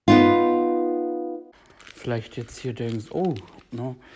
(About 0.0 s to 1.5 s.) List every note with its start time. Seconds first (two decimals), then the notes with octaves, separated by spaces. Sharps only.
0.08 B3 D#4 F4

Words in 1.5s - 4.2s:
vielleicht jetzt hier denkst, oh, ne,